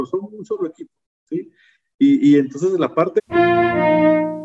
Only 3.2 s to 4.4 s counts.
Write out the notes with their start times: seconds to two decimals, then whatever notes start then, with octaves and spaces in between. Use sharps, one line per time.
3.32 A#2 F3 F4
3.74 D#4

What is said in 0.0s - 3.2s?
son un solo equipo, ¿sí? Y, y, entonces la parte